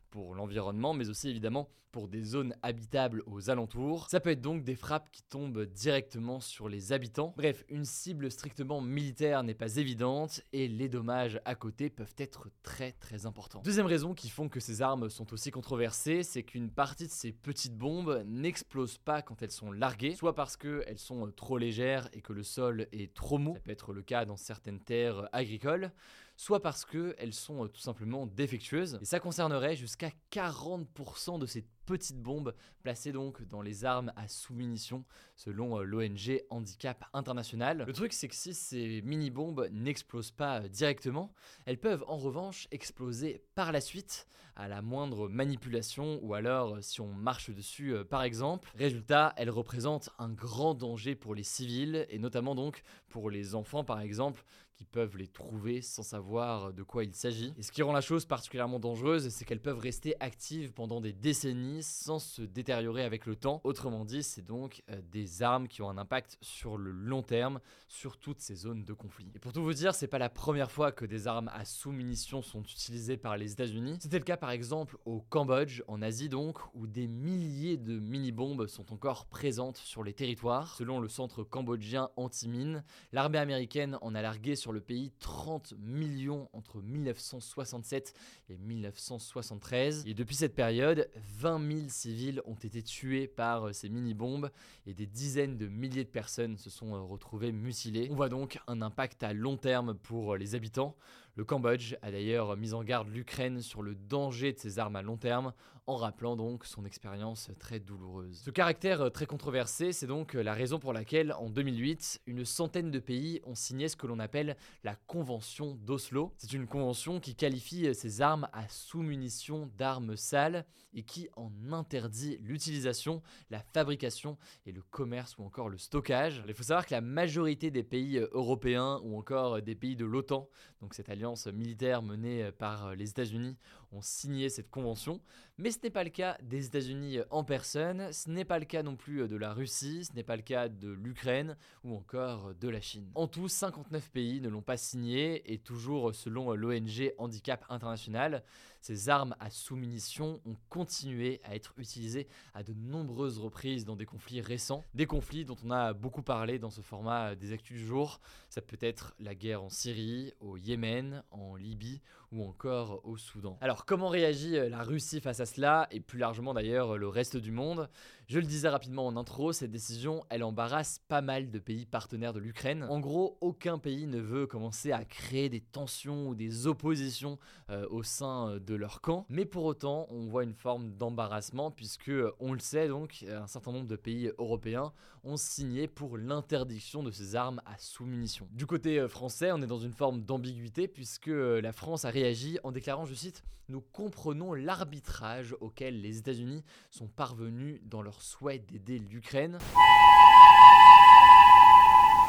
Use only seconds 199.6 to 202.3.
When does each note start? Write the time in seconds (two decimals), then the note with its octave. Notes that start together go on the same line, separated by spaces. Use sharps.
199.77 G#5 A5 B5